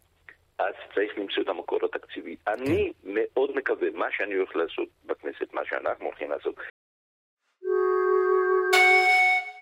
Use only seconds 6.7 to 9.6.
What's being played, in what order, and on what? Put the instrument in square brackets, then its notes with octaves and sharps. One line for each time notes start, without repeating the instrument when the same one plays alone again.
[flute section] F#4 G#4 G6
[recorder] F#5